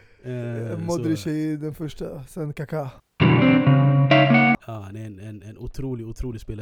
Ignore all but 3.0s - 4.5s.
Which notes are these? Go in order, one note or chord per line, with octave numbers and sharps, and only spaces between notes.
F#2 B2 D3 E3 G3
C4 D4
C#3
D#4 C#5 E5 F5
A#3 F#5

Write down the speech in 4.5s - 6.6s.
ja, han är en, en, en otrolig, otrolig spelare.